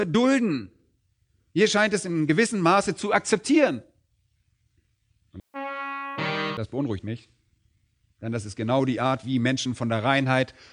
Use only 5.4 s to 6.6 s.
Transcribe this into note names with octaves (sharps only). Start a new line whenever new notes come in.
C#4
D#3 G3